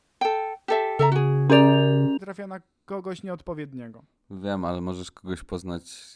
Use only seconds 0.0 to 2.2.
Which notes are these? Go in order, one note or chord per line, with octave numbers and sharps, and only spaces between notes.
A4 G5
G4 A4 E5
C#3 A4 E5 A#5
F#4 G#4
C#4 G#4 A#4 D5 F7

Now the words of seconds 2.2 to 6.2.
trafia na kogoś nieodpowiedniego. wiem, ale możesz kogoś poznać,